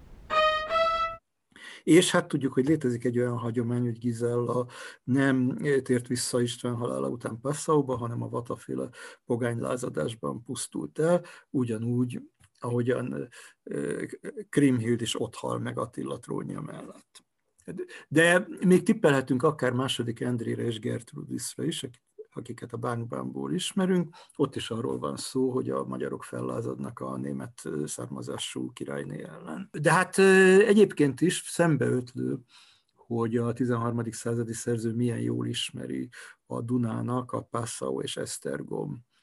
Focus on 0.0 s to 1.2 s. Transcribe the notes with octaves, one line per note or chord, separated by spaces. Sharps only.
D#5
E5